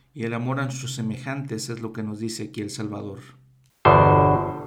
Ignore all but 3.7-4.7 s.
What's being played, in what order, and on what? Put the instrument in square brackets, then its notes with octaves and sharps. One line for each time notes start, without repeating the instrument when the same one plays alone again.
[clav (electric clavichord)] G1 E2 B2 D3 C5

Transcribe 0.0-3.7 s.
y el amor a nuestros semejantes es lo que nos dice aquí el Salvador.